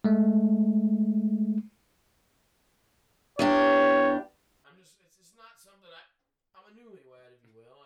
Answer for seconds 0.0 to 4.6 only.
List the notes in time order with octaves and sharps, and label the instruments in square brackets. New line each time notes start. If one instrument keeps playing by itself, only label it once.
[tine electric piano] G#3 A3
[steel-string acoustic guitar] E2 D4 G4 [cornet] C#5